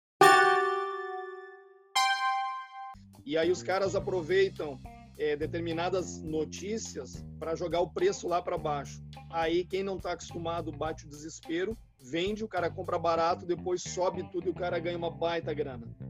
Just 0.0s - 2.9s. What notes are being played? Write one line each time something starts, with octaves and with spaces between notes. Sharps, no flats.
F#4 G4 A6
G5 C6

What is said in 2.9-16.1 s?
E aí os caras aproveitam é, determinadas notícias para jogar o preço lá para baixo. Aí quem não está acostumado bate o desespero, vende, o cara compra barato, depois sobe tudo e o cara ganha uma baita grana.